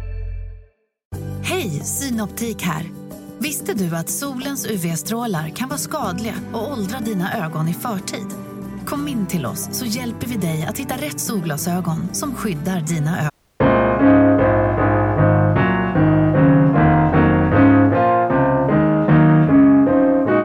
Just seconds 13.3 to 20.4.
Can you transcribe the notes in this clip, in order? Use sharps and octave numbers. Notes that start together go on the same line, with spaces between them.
C2 A#2 G#3 C4
G#2 F3 G#3 C#4
A#1 G#2 F3 C4
A#1 G#2 F3 G#3
G#1 G#2 F3
C2 A#2 F#3
A#1 G#2 D#3
D#2 C#3 F#3 C4
F1 D#2 D#3 A#3 F4
F1 F2 D#3 F#3 A#3
G#2 F3 G#3 C#4
A#2 F3 A#3 F4
C#2 C3 F3
D#2 D#3 G#3
D#2 D#3 F#3 A#3 D#4
F#2 C#3 G#3 C#4
F#2 F3 C4 D#4
A#2 G#3 D#4 F#4